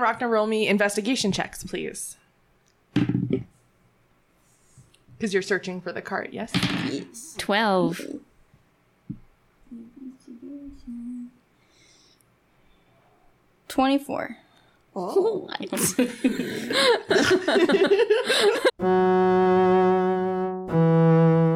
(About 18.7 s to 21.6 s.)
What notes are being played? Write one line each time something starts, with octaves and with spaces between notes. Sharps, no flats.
F#3
E3